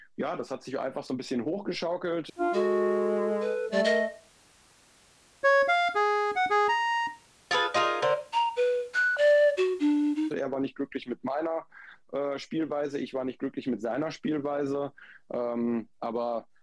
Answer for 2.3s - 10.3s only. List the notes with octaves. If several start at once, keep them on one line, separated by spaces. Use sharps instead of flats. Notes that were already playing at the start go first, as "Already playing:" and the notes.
D4 F4
G#3 F#4 A4
B4
G3 A3 D5
A#4 D#5
C#5
F5
G#4
F#5
G#4
A#5
F4 G#4 A4 B4
D#4 F4 G#4 A#4
D3 A#4 C5
A#5
B4
F#6
D5
F#4
D4
D#4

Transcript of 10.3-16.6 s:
Er war nicht glücklich mit meiner äh, Spielweise, ich war nicht glücklich mit seiner Spielweise. Ähm, aber